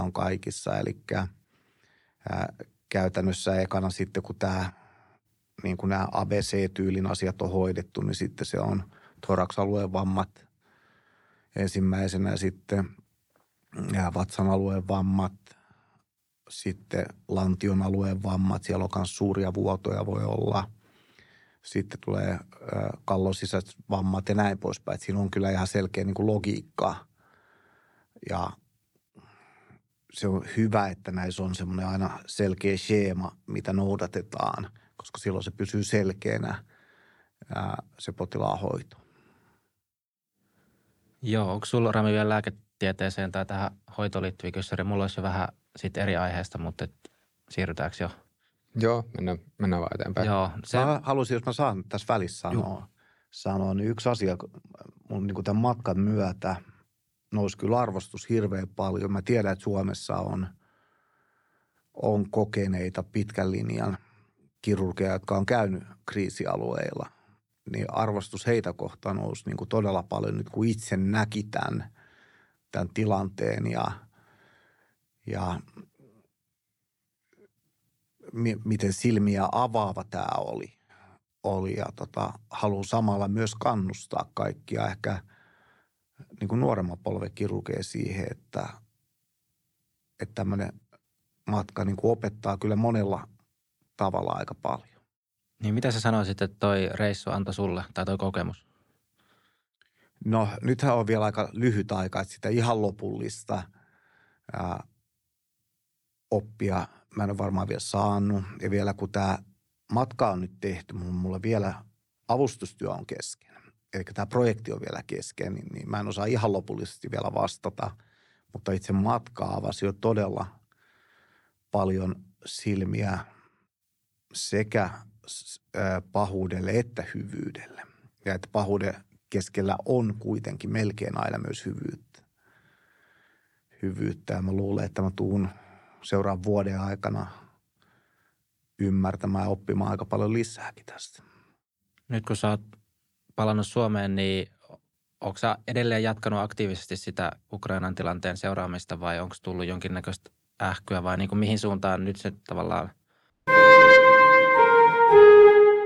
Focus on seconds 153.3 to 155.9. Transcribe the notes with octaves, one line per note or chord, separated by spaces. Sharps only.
C5
C5
A#4
G#4